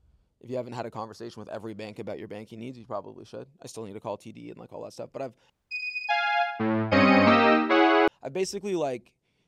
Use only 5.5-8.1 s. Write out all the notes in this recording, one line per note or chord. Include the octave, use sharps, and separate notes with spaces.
D#7
F5 G#5
A2
G2 C4 C#4 D#5 C#7 D#7
A#3 D#4 G4 D#5 E6
E4 G#4 C#5 F#5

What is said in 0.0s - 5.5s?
If you haven't had a conversation with every bank about your banking needs, you probably should. I still need to call TD and like all that stuff, but I've